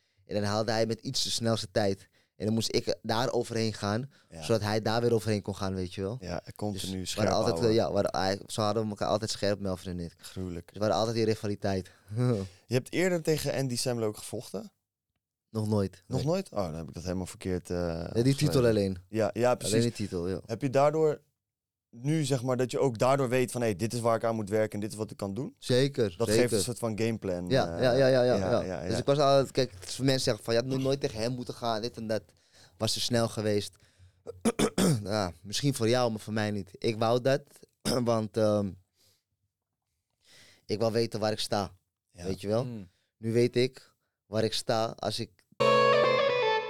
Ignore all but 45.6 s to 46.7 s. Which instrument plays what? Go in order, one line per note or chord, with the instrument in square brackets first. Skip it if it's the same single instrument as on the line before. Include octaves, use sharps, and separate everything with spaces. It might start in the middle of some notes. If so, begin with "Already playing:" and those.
Already playing: [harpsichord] C3 E3 A3 C4 D#4 [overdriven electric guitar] C#5
[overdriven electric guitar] D5
C5
C#5
B4
A4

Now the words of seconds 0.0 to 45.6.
En dan haalde hij met iets de snelste tijd. En dan moest ik daar overheen gaan, Ja. zodat hij daar weer overheen kon gaan, weet je wel. Ja, continu Dus scherp altijd, houden. eh, ja, waren, hij- zo hadden we elkaar altijd scherp, Melvin en ik. Gruwelijk. Dus we hadden altijd die rivaliteit. Je hebt eerder tegen Andy Semler ook gevochten? Nog nooit. Nog Nee. nooit? Oh, dan heb ik dat helemaal verkeerd. Ja, die titel alleen. Ja, ja, precies. Alleen die titel, ja. Heb je daardoor nu zeg maar dat je ook daardoor weet van hé, dit is waar ik aan moet werken en dit is wat ik kan doen? Zeker, Dat zeker. geeft een soort van gameplan. Ja, eh, ja, ja, ja, ja, ja, ja. ja, ja. Dus ik was altijd, kijk, mensen zeggen van, je had nog nooit tegen hem moeten gaan, dit en dat. Was te snel geweest. ja, misschien voor jou, maar voor mij niet. Ik wou dat, want ehm, ik wil weten waar ik sta. Ja. Weet je wel? Mm. Nu weet ik waar ik sta als ik,